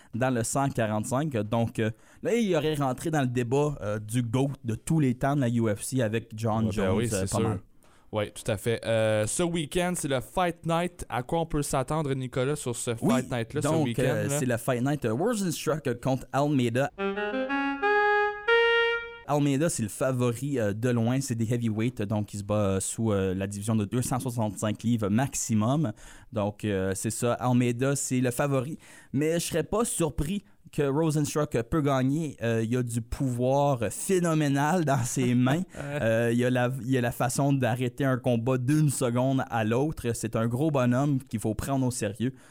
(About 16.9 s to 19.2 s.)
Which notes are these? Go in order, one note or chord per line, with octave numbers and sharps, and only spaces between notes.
G3
G#3
C4
C#4
G#4
A#4